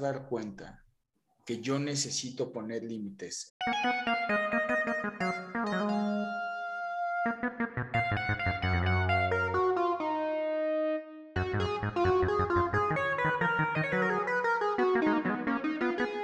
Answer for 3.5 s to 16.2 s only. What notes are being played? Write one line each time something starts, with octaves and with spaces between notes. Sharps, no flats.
F#5
A#3
G#5
B3 F#5
A#3 F5
G#3 D#5
A#3 D#5
B3 D#5
A#3 D#5
G#3
F#3 F5
A#3
G#3 D#5
F#3
G#3
F5
A#3
B3
A#3
B2
A#2 F5
G#2
F#5
G#2
F5
F#2
F#2 F#5
F2
F#2 F#5
F5
A#4
F#4
F4
D#4
F#2 F#4
G#2
F#2 G#4
G#2
F4
F#2 F#4
F#2
G#4
F#2
F4
F#2
G#2 G#4
D#3
C#5
B4
D#3
F3 A#4
D#3
D#3 D#5
C#5
F#3 B4
A#4
G#4
B4
A#4
G#4
B3 F#4
A#3
G#3 D#4
A#3
F#3 B3
G#3
A#3 C#4
D#4
B3 F4
B3 G#4